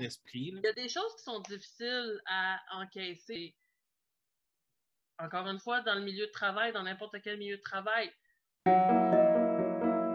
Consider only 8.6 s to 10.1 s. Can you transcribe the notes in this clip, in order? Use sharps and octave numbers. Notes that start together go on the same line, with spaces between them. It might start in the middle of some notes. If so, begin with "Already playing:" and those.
F#3 F#5
A#3 E4
F#3 D#5
A#3 E4
F#3
A#3 E4